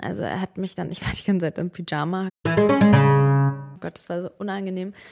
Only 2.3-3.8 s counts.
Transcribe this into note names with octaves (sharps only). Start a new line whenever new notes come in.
E3
G#3
C#4
G#3
C#3